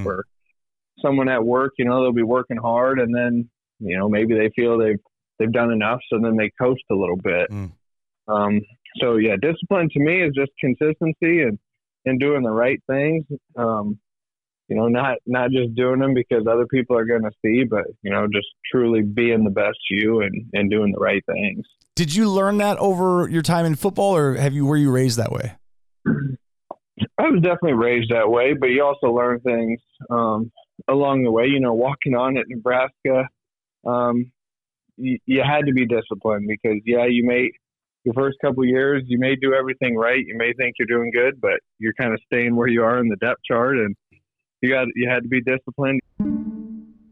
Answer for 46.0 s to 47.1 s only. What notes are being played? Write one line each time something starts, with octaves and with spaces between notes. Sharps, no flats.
G#3
D4
A3